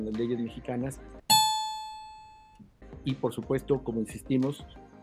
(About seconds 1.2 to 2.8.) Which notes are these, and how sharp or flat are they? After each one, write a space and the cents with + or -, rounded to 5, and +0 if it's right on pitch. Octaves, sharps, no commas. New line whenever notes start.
A5 -25